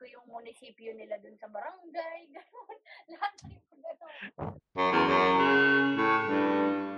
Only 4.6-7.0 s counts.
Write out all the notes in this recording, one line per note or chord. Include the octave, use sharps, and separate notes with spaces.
F#2
E2
F#2
C#3
A2
G2